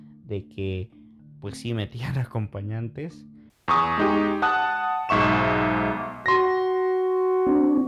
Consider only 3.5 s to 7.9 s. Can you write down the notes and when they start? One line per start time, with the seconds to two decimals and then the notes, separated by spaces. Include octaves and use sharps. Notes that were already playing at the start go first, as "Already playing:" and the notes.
3.68 E2 C#6 D#6
3.98 G#3 D#4 G4
4.42 F#5 A5 D#6 F#6
5.09 B1 G#2 E5 C#6 E7
6.26 F#4 C6 A#6
7.47 C4 D4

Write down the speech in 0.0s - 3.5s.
de que pues sí metían acompañantes.